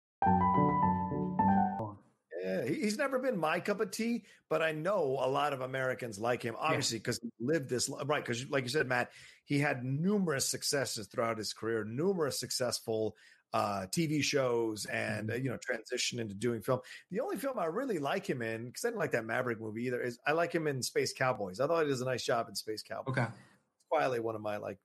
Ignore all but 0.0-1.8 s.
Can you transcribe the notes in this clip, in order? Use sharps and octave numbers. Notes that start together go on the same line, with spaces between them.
G5
F#2 A5
B5
D3 F#3 B5
B5
F#2 A5
D3 F#3
G2 A5
G5
F#5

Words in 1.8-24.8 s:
Long. Yeah, he's never been my cup of tea, but I know a lot of Americans like him, obviously, because yeah. he lived this right. Because, like you said, Matt, he had numerous successes throughout his career, numerous successful uh, TV shows, and mm-hmm. uh, you know, transition into doing film. The only film I really like him in, because I didn't like that Maverick movie either, is I like him in Space Cowboys. I thought he does a nice job in Space Cowboys. Okay, it's quietly one of my like.